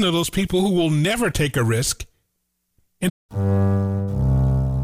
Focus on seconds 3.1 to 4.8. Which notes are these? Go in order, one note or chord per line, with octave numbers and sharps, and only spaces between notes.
G2
C2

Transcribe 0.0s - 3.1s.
to those people who will never take a risk and